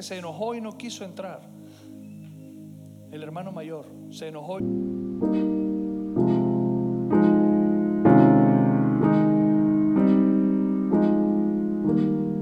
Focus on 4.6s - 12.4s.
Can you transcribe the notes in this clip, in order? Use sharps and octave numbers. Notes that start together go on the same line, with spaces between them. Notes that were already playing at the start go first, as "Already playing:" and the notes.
Already playing: A#2 G3 C4
G3 A#3 D#4
C3 F3 G#3
F3 G#3 D#4
C3 D#3 G#3 C#4 F4
D#3 G#3 D#4
G3 C4 D#4
F3 G#3 D#4
D#3 G3 A#3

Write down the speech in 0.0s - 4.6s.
se enojó y no quiso entrar. el hermano mayor se enojó